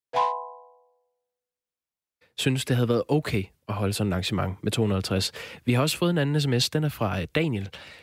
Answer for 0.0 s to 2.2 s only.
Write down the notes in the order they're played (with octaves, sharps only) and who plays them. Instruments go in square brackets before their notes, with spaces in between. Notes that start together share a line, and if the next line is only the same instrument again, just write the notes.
[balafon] B4 E5 F#5 G#5 B5 C6